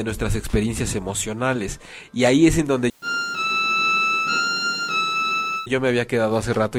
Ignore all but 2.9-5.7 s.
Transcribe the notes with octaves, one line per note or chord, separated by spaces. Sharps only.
F6
E6
F6
E6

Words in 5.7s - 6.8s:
yo me había quedado hace rato